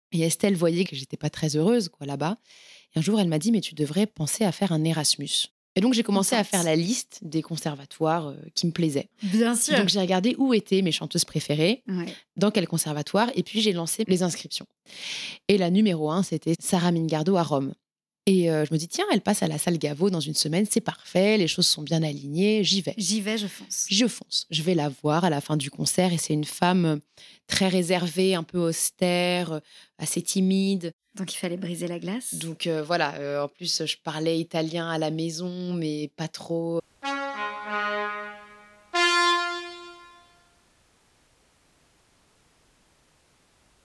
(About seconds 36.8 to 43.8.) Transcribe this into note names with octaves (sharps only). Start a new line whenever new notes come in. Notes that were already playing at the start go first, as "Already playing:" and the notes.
C#4
G#3
G#3
F4